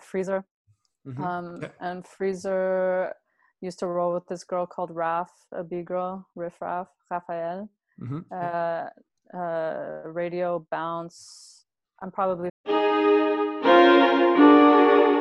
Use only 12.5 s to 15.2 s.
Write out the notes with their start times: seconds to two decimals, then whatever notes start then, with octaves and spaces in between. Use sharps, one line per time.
12.68 D#4 G#4
13.64 C#4 F4 A#4 C5
14.35 D4 F#4 G#4 A#4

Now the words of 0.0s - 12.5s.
Freezer, Mhm. um, Okay. and Freezer used to roll with this girl called Raf, a B girl, Riff Raff, Raphael Mhm. uh, uh, radio bounce i'm probably